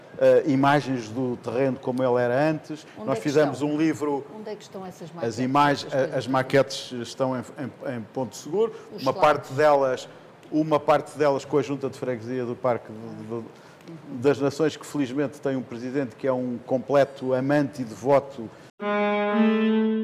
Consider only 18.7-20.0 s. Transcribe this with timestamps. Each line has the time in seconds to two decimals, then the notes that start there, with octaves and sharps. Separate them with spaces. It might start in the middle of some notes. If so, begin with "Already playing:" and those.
18.81 G#3
19.31 A3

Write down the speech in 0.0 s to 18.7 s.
eh, imagens do terreno como ele era antes. Onde Nós é fizemos estão? um livro Onde é que estão essas maquetes? as imagens, as maquetes estão em, em- em ponto seguro. Os uma parte delas, uma parte delas com a junta de freguesia do Parque de- de- das Nações, que felizmente tem um presidente que é um completo amante e devoto.